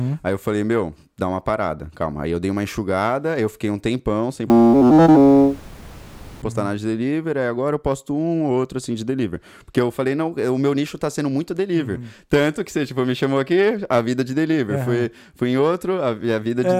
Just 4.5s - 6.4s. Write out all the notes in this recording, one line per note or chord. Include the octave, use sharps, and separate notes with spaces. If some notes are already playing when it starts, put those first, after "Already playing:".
Already playing: A#2
C#3
B2
D#3
E3
D#3
C#3